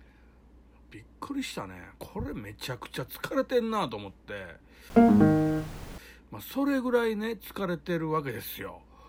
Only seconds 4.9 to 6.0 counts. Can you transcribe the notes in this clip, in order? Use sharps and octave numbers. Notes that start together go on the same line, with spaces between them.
A#3
G#2
D#3